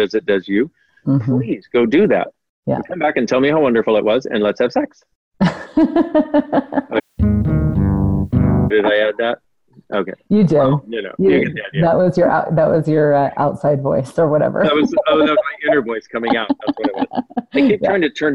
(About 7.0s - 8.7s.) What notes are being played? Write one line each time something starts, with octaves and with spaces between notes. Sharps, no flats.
D#2 G#2 G#3
D#1 D2 D#3
F#1 D2 G2
D2 G2 B2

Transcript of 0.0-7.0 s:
as it does you. Mhm. Please go do that. Yeah. Come back and tell me how wonderful it was, and let's have sex. Oh,